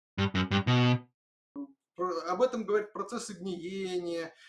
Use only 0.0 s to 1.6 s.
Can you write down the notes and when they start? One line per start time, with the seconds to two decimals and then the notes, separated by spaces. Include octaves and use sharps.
0.18 G2
0.35 F#2
0.51 G2
0.67 B2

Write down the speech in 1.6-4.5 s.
э, об этом говорит процессы гниения,